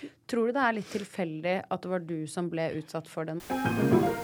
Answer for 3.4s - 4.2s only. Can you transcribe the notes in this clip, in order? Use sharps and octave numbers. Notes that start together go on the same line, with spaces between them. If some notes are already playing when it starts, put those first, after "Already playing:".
C4 G#5
A1 A#2 G6 D#7
C#3 F3 G#3 A#3
G#1 G3 E4 F#4
A#4 F5